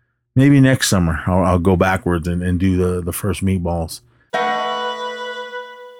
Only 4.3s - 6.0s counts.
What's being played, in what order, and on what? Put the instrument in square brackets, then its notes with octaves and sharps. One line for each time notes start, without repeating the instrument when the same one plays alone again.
[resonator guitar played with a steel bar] A3 D#5 F#5 [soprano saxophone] B4